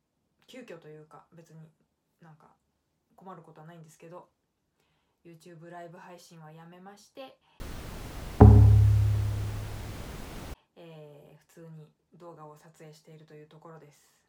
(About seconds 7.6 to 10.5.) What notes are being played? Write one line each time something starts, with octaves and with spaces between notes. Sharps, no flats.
C#2 G#2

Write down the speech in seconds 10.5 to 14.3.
えー普通に動画を撮影しているというところです。